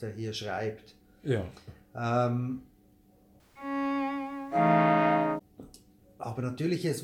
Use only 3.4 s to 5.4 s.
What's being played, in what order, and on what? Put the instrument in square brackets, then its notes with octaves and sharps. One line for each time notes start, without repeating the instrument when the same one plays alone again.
[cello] C#4
[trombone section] C#3 D#4 [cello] E3 A3 [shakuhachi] F5